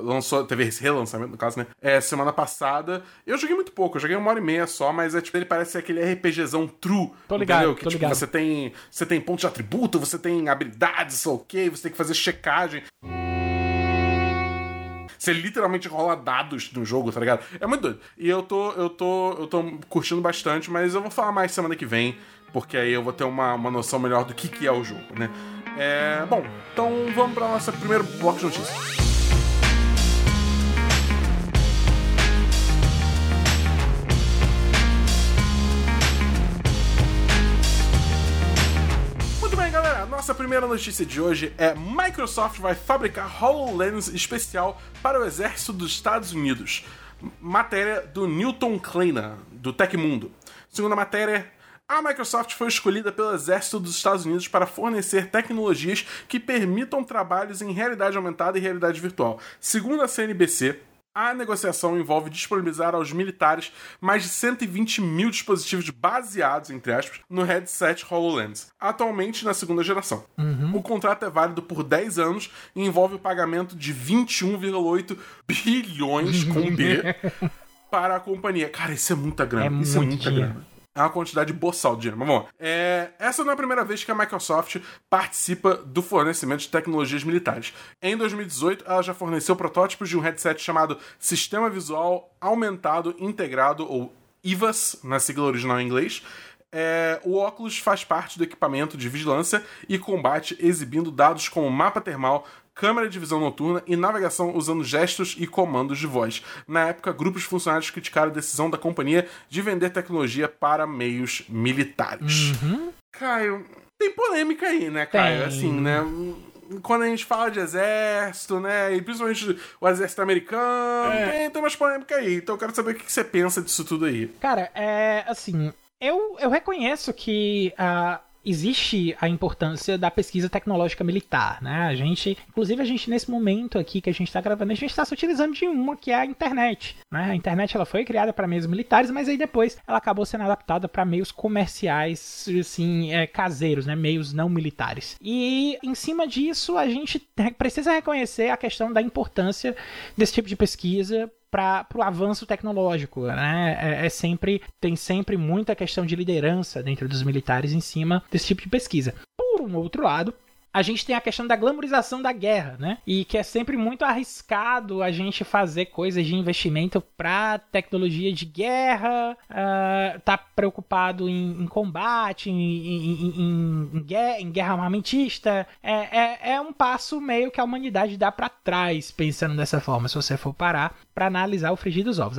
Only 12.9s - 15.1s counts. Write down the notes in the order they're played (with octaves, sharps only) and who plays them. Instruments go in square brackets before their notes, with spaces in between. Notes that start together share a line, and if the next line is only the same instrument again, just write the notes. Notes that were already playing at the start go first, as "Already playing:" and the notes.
[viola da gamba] F2 F#4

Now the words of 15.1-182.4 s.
Você literalmente rola dados no jogo, tá ligado? É muito doido. E eu tô. Eu tô. Eu tô curtindo bastante, mas eu vou falar mais semana que vem, porque aí eu vou ter uma, uma noção melhor do que, que é o jogo, né? É, bom, então vamos para nossa primeiro bloco de notícias. Nossa primeira notícia de hoje é Microsoft vai fabricar HoloLens especial para o exército dos Estados Unidos. Matéria do Newton Kleiner, do Tecmundo. Segundo a matéria, a Microsoft foi escolhida pelo exército dos Estados Unidos para fornecer tecnologias que permitam trabalhos em realidade aumentada e realidade virtual. Segundo a CNBC, a negociação envolve disponibilizar aos militares mais de 120 mil dispositivos baseados, entre aspas, no headset HoloLens, atualmente na segunda geração. Uhum. O contrato é válido por 10 anos e envolve o pagamento de 21,8 bilhões com B para a companhia. Cara, isso é muita grana. É isso é muita dinheiro. grana. É uma quantidade boçal de dinheiro. Mas vamos lá. É, essa não é a primeira vez que a Microsoft participa do fornecimento de tecnologias militares. Em 2018, ela já forneceu protótipos de um headset chamado Sistema Visual Aumentado Integrado, ou IVAS, na sigla original em inglês, é, o óculos faz parte do equipamento de vigilância e combate, exibindo dados como mapa termal, câmera de visão noturna e navegação usando gestos e comandos de voz. Na época, grupos de funcionários criticaram a decisão da companhia de vender tecnologia para meios militares. Uhum. Caio, tem polêmica aí, né, Caio? Tem. Assim, né? quando a gente fala de exército, né? E principalmente o exército americano, é. tem, tem umas polêmicas aí. Então eu quero saber o que você pensa disso tudo aí. Cara, é assim. Eu, eu reconheço que uh, existe a importância da pesquisa tecnológica militar, né? A gente, inclusive a gente nesse momento aqui que a gente está gravando, a gente está se utilizando de uma que é a internet, né? A internet ela foi criada para meios militares, mas aí depois ela acabou sendo adaptada para meios comerciais, assim, é, caseiros, né? Meios não militares. E em cima disso a gente precisa reconhecer a questão da importância desse tipo de pesquisa para o avanço tecnológico, né? É, é, sempre tem sempre muita questão de liderança dentro dos militares em cima desse tipo de pesquisa. Por um outro lado, a gente tem a questão da glamorização da guerra, né? E que é sempre muito arriscado a gente fazer coisas de investimento para tecnologia de guerra, uh, tá preocupado em, em combate, em, em, em, guerra, em guerra armamentista. É, é, é, um passo meio que a humanidade dá para trás, pensando dessa forma, se você for parar para analisar o frigir dos ovos.